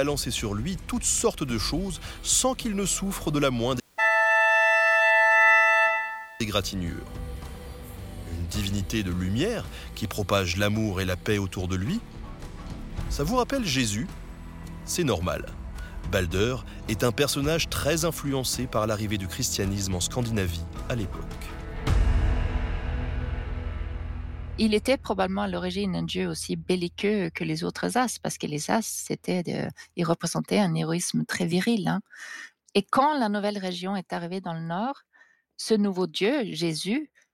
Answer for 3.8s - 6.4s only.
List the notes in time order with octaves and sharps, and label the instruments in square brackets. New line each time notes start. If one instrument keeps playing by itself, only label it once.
[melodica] E5 A5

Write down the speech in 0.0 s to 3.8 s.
à lancer sur lui toutes sortes de choses sans qu'il ne souffre de la moindre